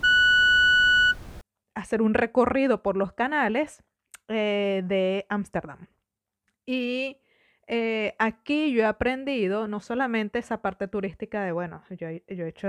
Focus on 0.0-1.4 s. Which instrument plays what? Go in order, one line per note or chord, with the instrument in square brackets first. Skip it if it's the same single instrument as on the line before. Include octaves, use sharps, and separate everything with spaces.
[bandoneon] F#6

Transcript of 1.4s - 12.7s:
hacer un recorrido por los canales eh, de Ámsterdam. Y eh, aquí yo he aprendido no solamente esa parte turística de, bueno, yo, he hecho